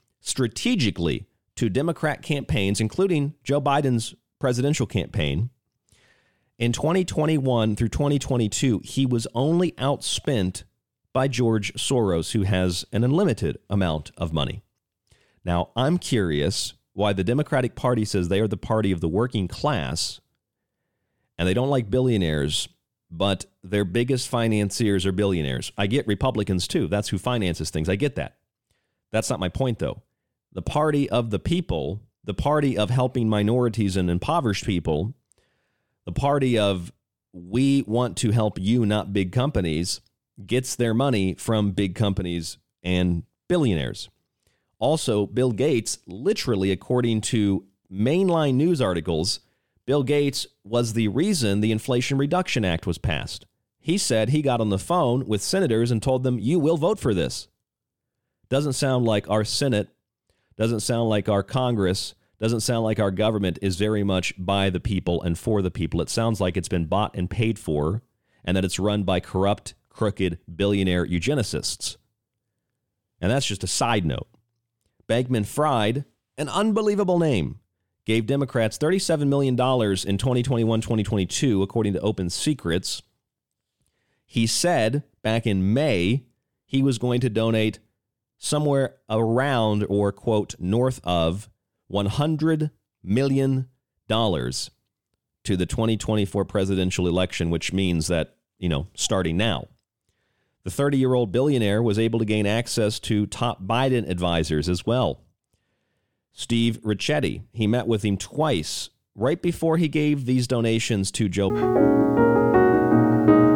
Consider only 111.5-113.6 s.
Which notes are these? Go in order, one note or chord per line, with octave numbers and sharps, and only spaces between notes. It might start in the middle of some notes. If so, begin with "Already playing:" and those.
Already playing: A#2 G#4
F#4
C#4
G#3 D#4
D#4
A#2 A#4
G#4
G#3 F#4
D#4
A#2 D#4
G#3 D#4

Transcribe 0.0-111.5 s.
strategically to Democrat campaigns, including Joe Biden's presidential campaign. In 2021 through 2022, he was only outspent by George Soros, who has an unlimited amount of money. Now, I'm curious why the Democratic Party says they are the party of the working class and they don't like billionaires, but their biggest financiers are billionaires. I get Republicans too. That's who finances things. I get that. That's not my point, though. The party of the people, the party of helping minorities and impoverished people, the party of we want to help you, not big companies, gets their money from big companies and billionaires. Also, Bill Gates, literally, according to mainline news articles, Bill Gates was the reason the Inflation Reduction Act was passed. He said he got on the phone with senators and told them, You will vote for this. Doesn't sound like our Senate, doesn't sound like our Congress, doesn't sound like our government is very much by the people and for the people. It sounds like it's been bought and paid for and that it's run by corrupt, crooked, billionaire eugenicists. And that's just a side note. Bankman Fried, an unbelievable name, gave Democrats $37 million in 2021 2022, according to Open Secrets. He said back in May he was going to donate somewhere around or, quote, north of $100 million to the 2024 presidential election, which means that, you know, starting now. The 30 year old billionaire was able to gain access to top Biden advisors as well. Steve Ricchetti, he met with him twice right before he gave these donations to Joe